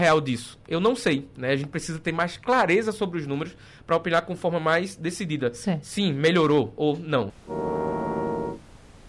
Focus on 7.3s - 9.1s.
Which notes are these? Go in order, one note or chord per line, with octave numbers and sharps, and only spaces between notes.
A1 D#2 A2 F#3 A3 A#4